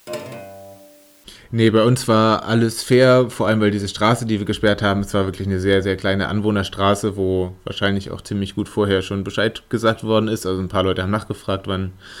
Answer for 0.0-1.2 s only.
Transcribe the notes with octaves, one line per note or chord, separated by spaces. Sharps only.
F2
D3
G2
C3
G2